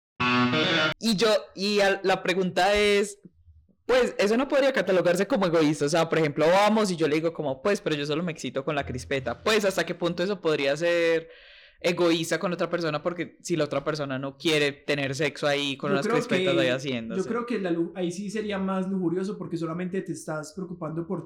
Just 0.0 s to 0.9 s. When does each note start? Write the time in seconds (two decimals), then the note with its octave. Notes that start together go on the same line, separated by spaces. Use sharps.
0.20 B2
0.53 D#3
0.63 F#3
0.70 E3
0.77 D#3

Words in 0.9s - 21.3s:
Y yo, y al- la pregunta es, pues eso no podría catalogarse como egoísta. O sea, por ejemplo, vamos y yo le digo como, pues, pero yo solo me excito con la crispeta. Pues, ¿hasta qué punto eso podría ser egoísta con otra persona porque si la otra persona no quiere tener sexo ahí con Yo unas crispetas que- ahí haciendo. Yo creo que la ahí sí sería más lujurioso porque solamente te estás preocupando por